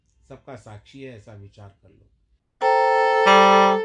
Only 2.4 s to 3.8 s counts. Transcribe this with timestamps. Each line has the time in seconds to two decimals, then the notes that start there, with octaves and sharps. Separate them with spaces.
2.62 A4 C5 G5 A#5
3.26 G3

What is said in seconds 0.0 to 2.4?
सबका साक्षी है, ऐसा विचार कर लो।